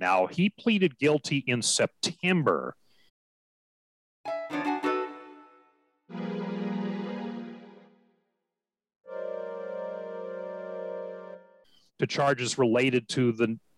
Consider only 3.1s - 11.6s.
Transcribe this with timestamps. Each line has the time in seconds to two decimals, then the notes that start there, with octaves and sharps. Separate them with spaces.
4.25 E5 G#5
4.50 D#3 F3 B3 D4 C#5
4.65 D4 F#4 F#5 G#5
4.83 D4 F#4 A4 B4 D#5
6.08 F3 G3 A#3 G#4 A#4 B4
9.06 F#3 G#3 A#4 C5 D5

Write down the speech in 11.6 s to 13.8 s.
to charges related to the